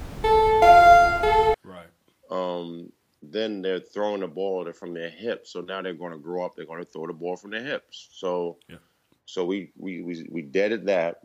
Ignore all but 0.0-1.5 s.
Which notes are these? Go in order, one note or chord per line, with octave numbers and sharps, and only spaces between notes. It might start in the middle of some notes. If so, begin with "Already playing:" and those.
A4
F5
A4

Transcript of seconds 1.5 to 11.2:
Right. Um, then they're throwing the ball from their hips. So now they're going to grow up. They're going to throw the ball from their hips. So, yeah. So we, we, we, we deaded that.